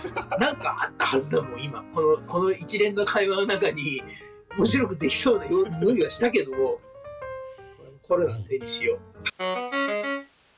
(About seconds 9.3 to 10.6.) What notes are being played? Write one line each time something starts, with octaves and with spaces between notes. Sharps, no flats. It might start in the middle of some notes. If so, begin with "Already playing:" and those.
F#3
B3
C#4
G#3
C#4